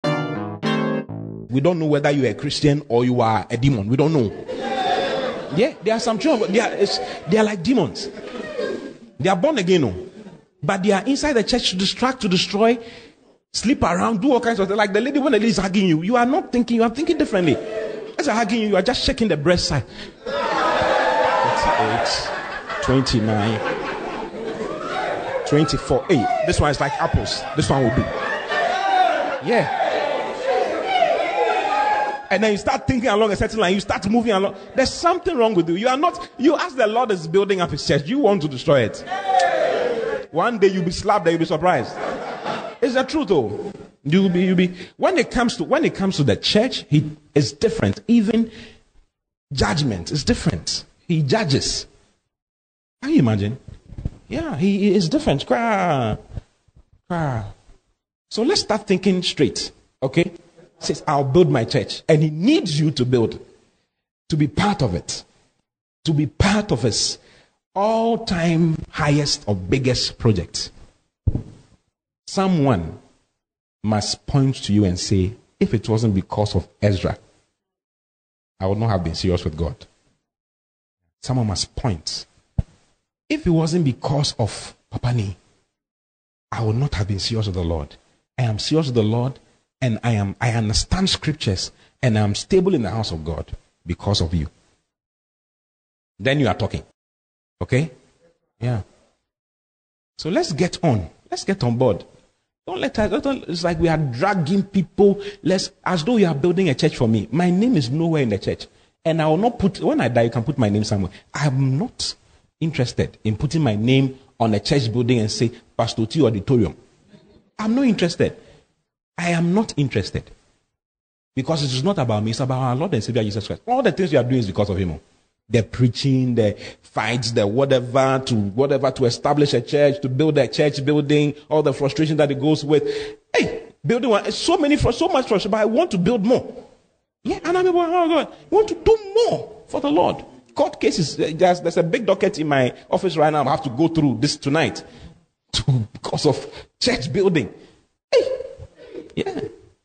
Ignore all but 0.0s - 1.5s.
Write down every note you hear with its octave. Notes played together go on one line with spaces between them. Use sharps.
B2 D3 D#3 D5 F5
G#2 E3
D#3 G3 A3 C4 C5 C#5
A1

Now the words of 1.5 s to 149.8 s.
We don't know whether you are a Christian or you are a demon. We don't know. Yeah, there are some children, they are, they are like demons. They are born again, no? but they are inside the church to distract, to destroy, sleep around, do all kinds of things. Like the lady, when the lady is hugging you, you are not thinking, you are thinking differently. As I hugging you, you are just shaking the breast side. 28, 29. 24. Hey, this one is like apples. This one will do. Yeah. And then you start thinking along a certain line, you start moving along. There's something wrong with you. You are not, you as the Lord is building up his church, you want to destroy it. One day you'll be slapped there, you'll be surprised. It's the truth though. You'll be, you'll be, when it comes to, when it comes to the church, he is different. Even judgment is different. He judges. Can you imagine? Yeah, he is different. So let's start thinking straight. Okay? Says, I'll build my church. And he needs you to build, to be part of it, to be part of his all time highest or biggest project. Someone must point to you and say, if it wasn't because of Ezra, I would not have been serious with God. Someone must point if it wasn't because of Papani, I would not have been serious with the Lord. I am serious with the Lord and I am I understand scriptures and I am stable in the house of God because of you. Then you are talking. Okay? Yeah. So let's get on. Let's get on board. Don't let us, it's like we are dragging people. Let's, as though you are building a church for me. My name is nowhere in the church. And I will not put, when I die, you can put my name somewhere. I'm not interested in putting my name on a church building and say Pastor T Auditorium. I'm not interested. I am not interested. Because it is not about me, it's about our Lord and Savior Jesus Christ. All the things we are doing is because of Him. The preaching, the fights, the whatever, to whatever, to establish a church, to build a church building, all the frustration that it goes with. Hey, building one, so many, so much frustration, but I want to build more. Yeah, and I'm about, oh God, I want to do more for the Lord court cases. Uh, there's, there's a big docket in my office right now. I have to go through this tonight to, because of church building. Yeah.